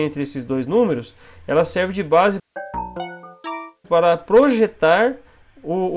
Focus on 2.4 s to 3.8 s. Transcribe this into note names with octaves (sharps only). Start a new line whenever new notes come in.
C#5 D5 G5
B1 A5 A#5
F3 C5 F#5
A4
E4 A#5 D6